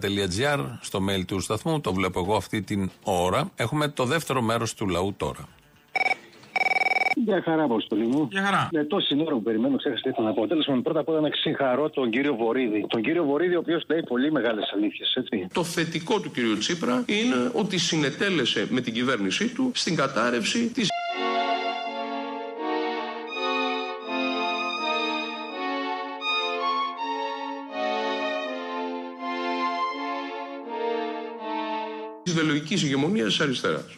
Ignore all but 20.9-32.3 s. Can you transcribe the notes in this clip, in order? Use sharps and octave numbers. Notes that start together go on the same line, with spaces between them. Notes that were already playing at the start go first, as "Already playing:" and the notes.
Already playing: F5
A#3 C#4 F#4 A4
A#3 C#4 A4
A#3 D#4 F#4 A4
C4 F#4 A4 D#6
A3 C4 F4 A4 D#6
A#3 D#4 A4
C#4 F#4 A4
C4 F4 A4 D#6
C#6
C#4 A4 A#5
A3 C#4 F#4 A4 D#5
C4 F4 A4
C4 F4 A4 C6
C#4 F4 A4
A#3 D#4 A4
A3 D#4 A4